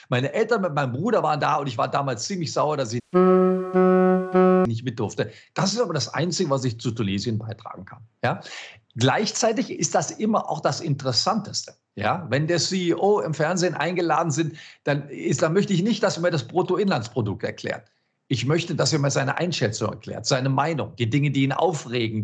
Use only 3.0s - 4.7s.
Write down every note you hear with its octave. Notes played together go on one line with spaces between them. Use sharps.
F#3
F#3
F#3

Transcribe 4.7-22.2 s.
nicht mit durfte. Das ist aber das Einzige, was ich zu Tunesien beitragen kann. Ja? Gleichzeitig ist das immer auch das Interessanteste. Ja, wenn der CEO im Fernsehen eingeladen sind, dann ist, dann möchte ich nicht, dass er mir das Bruttoinlandsprodukt erklärt. Ich möchte, dass er mir seine Einschätzung erklärt, seine Meinung, die Dinge, die ihn aufregen,